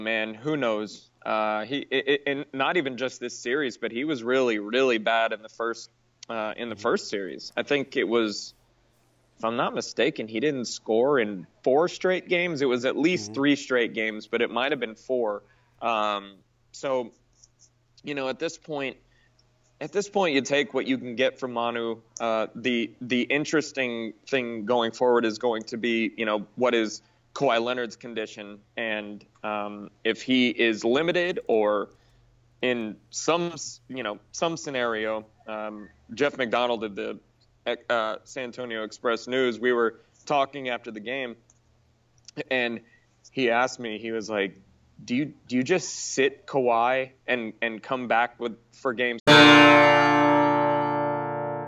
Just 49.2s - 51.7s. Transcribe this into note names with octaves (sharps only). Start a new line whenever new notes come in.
A#2 D3